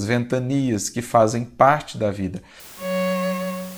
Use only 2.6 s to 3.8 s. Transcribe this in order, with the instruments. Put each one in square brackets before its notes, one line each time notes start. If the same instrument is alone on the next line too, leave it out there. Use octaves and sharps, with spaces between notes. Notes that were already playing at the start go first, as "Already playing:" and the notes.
[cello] F#3 C#5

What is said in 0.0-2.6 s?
ventanias que fazem parte da vida